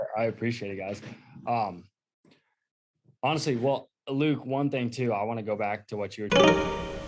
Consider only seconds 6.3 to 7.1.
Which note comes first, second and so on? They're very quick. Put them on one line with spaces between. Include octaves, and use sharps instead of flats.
B4 C#4 G4 D#4 A#4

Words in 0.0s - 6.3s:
I, I, appreciate it, guys. Um, honestly, well, Luke, one thing too, I want to go back to what you were